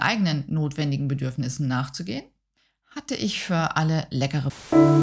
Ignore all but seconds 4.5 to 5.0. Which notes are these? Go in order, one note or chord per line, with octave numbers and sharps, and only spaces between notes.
D3 E4